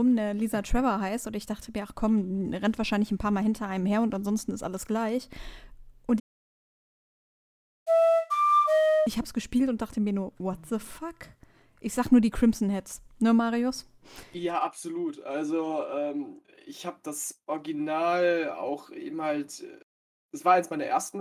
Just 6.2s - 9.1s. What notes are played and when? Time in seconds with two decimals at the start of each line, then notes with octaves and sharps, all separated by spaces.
7.87 E5
8.31 D6
8.67 D#5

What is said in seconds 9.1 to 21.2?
ich habe es gespielt und dachte mir nur, what the fuck? Ich sag nur die Crimson Heads. Ne, Marius? Ja, absolut. Also, ähm, ich habe das Original auch eben halt. äh, Das war eins meiner ersten